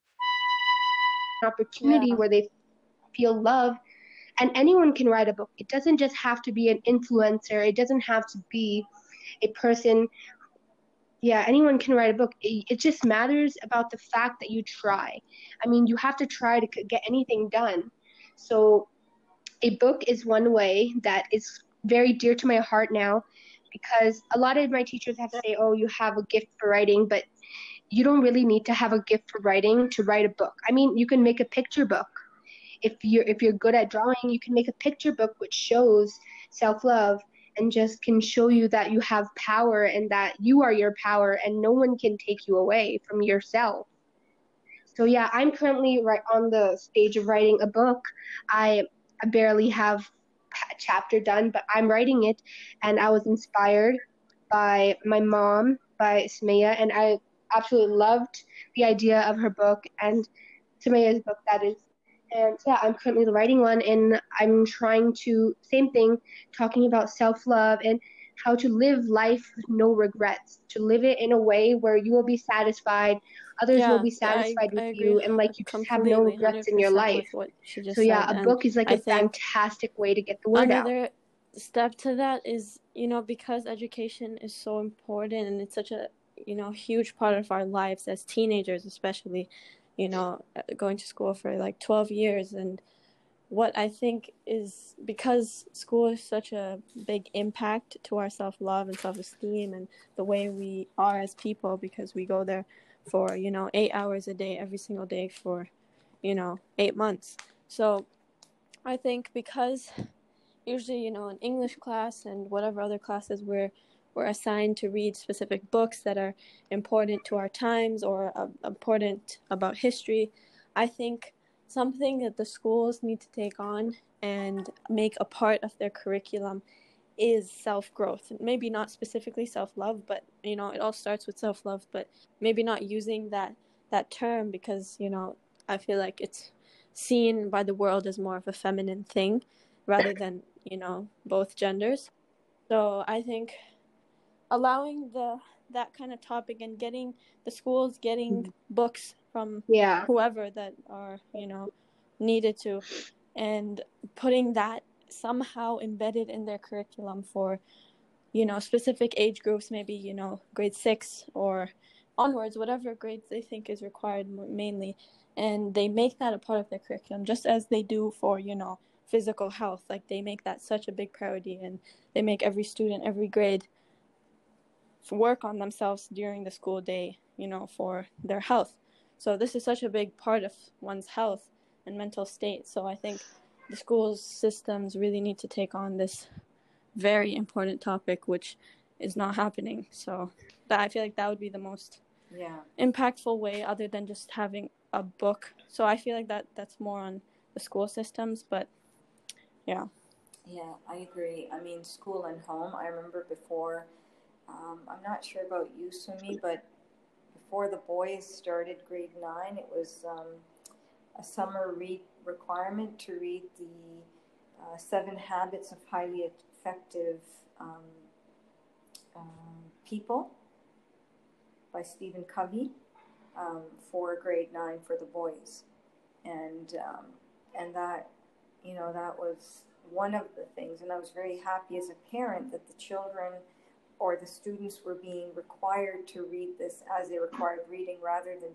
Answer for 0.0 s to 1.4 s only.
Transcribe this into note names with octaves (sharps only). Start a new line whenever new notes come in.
B5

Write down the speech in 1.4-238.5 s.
opportunity yeah. where they feel love and anyone can write a book. It doesn't just have to be an influencer. It doesn't have to be a person yeah, anyone can write a book. It, it just matters about the fact that you try. I mean, you have to try to get anything done. So a book is one way that is very dear to my heart now because a lot of my teachers have to say, oh, you have a gift for writing, but you don't really need to have a gift for writing to write a book. I mean, you can make a picture book. If you're if you're good at drawing, you can make a picture book which shows self-love and just can show you that you have power and that you are your power and no one can take you away from yourself. So yeah, I'm currently right on the stage of writing a book. I barely have a chapter done, but I'm writing it, and I was inspired by my mom, by Sumaya, and I absolutely loved the idea of her book and Sumaya's book, that is. And yeah, I'm currently writing one, and I'm trying to, same thing, talking about self love and how to live life with no regrets, to live it in a way where you will be satisfied, others yeah, will be satisfied I, with I you, and like you just have no regrets in your life. So yeah, a book is like I a fantastic way to get the word another out. step to that is you know because education is so important and it's such a you know huge part of our lives as teenagers, especially you know uh, going to school for like 12 years and what I think is because school is such a big impact to our self love and self esteem and the way we are as people because we go there for, you know, eight hours a day every single day for, you know, eight months. So I think because usually, you know, in English class and whatever other classes we're we're assigned to read specific books that are important to our times or uh, important about history. I think something that the schools need to take on and make a part of their curriculum is self growth. Maybe not specifically self love, but you know, it all starts with self love, but maybe not using that that term because, you know, I feel like it's seen by the world as more of a feminine thing rather than, you know, both genders. So I think allowing the that kind of topic and getting the schools getting mm-hmm. books from yeah. whoever that are you know needed to and putting that somehow embedded in their curriculum for you know specific age groups maybe you know grade 6 or onwards whatever grades they think is required mainly and they make that a part of their curriculum just as they do for you know physical health like they make that such a big priority and they make every student every grade work on themselves during the school day you know for their health so this is such a big part of one's health and mental state. So I think the school systems really need to take on this very important topic, which is not happening. So that I feel like that would be the most yeah impactful way, other than just having a book. So I feel like that that's more on the school systems, but yeah. Yeah, I agree. I mean, school and home. I remember before. Um, I'm not sure about you, Sumi, but before the boys started grade nine, it was um, a summer read requirement to read the uh, Seven Habits of Highly Effective um, uh, People by Stephen Covey um, for grade nine for the boys, and um, and that you know that was one of the things, and I was very happy as a parent that the children or the students were being required to read this as a required reading rather than